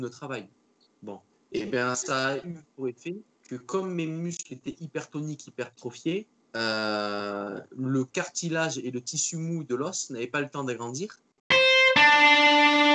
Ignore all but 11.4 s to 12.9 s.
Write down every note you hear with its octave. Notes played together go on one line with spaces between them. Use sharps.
C5
D4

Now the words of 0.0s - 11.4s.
de travail. Bon. Et bien, ça a eu pour effet que comme mes muscles étaient hypertoniques, hypertrophiés, euh, le cartilage et le tissu mou de l'os n'avaient pas le temps d'agrandir.